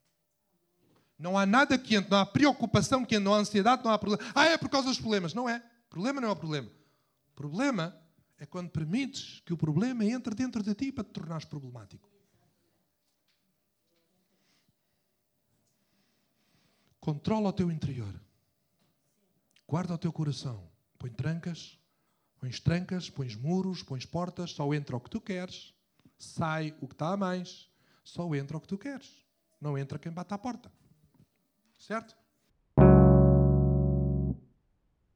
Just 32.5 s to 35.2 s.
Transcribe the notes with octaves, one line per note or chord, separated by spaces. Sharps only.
C#2 F#3